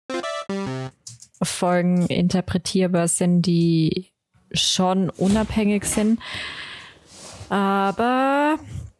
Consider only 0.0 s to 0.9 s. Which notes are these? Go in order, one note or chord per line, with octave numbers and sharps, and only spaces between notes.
C4 F4
D5 E5
G3
C3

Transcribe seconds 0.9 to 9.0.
Folgen interpretierbar sind, die schon unabhängig sind. Aber